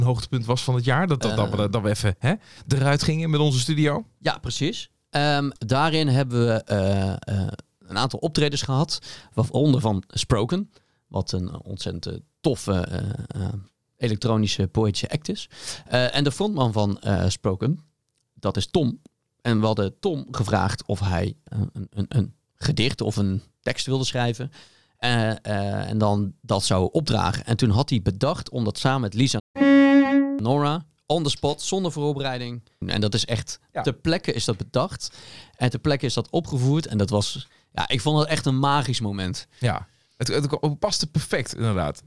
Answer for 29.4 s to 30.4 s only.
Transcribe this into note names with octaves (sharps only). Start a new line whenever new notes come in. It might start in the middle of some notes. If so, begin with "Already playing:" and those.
C#4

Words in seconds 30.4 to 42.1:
Nora on the spot, zonder voorbereiding. En dat is echt, Ja. ter plekke is dat bedacht. En ter plekke is dat opgevoerd. En dat was, ja, ik vond het echt een magisch moment. Ja, het, het paste perfect inderdaad.